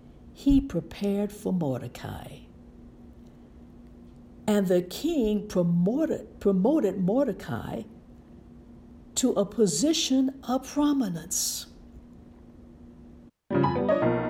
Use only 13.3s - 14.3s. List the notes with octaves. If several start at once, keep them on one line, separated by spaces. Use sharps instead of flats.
C#3 F3 G3
F2 G#5 B5
G3 B3
F3 D4 C#5 D#5
B1 F3 A#3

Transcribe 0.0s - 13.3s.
he prepared for Mordecai. And the king promoted, promoted Mordecai to a position of prominence.